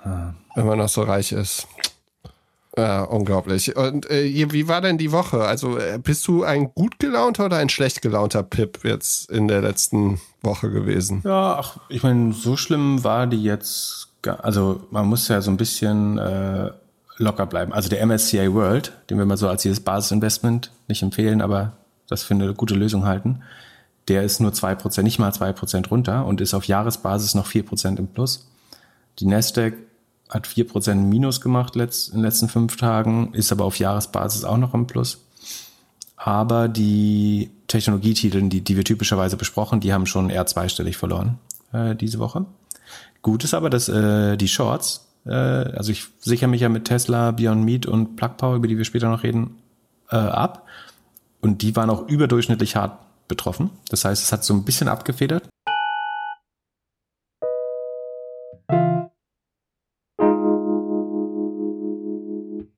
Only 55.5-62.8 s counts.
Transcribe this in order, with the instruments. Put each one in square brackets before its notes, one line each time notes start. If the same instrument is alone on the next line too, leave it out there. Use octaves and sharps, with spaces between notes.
[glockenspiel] G#5 A5 F#6 D#7 F#7
[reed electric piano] B4 D#5
[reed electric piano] C#3 E3 [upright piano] F4 E5
[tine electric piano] G#3 D#4 F4 G#4